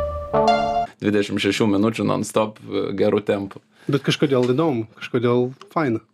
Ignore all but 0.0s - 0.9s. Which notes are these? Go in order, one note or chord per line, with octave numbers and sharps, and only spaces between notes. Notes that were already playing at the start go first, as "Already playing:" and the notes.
Already playing: D#2 D5
D3 A3 D4
F5